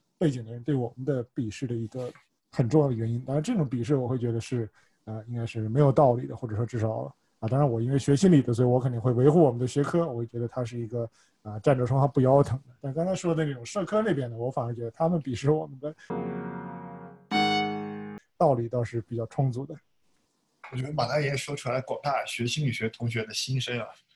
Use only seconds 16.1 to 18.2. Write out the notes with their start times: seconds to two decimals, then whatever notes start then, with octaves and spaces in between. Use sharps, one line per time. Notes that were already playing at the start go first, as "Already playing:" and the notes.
Already playing: F2 C#3 F#3 A#3
17.32 G#2 D#3 G#3 F#5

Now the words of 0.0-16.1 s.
背景的人对我们的鄙视的一个很重要的原因。当然，这种鄙视我会觉得是啊，应该是没有道理的，或者说至少。啊，当然我因为学心理的，所以我肯定会维护我们的学科。我会觉得它是一个啊站着说话不腰疼的。但刚才说的那种社科那边的，我反而觉得他们鄙视我们的